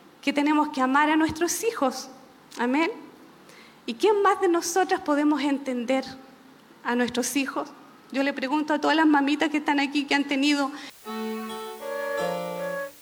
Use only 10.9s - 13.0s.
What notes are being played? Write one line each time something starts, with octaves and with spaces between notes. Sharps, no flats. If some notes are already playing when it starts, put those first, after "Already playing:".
A3 F#4 A4
A4 C#6
D4 A#4 C#5
F3 F4 A4
C#5